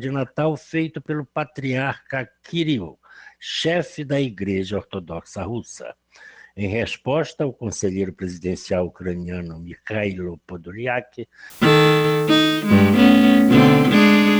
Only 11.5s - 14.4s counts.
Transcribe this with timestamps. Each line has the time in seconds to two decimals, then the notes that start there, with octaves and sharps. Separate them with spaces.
11.61 D#3 A4
12.28 D#4
12.66 G2 G#3
12.96 A3 B3 C#4
13.48 B2 D3 C4
13.90 G#3 D4 G#4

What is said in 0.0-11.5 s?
de Natal feito pelo patriarca Kirill, chefe da Igreja Ortodoxa Russa. Em resposta, o conselheiro presidencial ucraniano Mikhailo Podolyak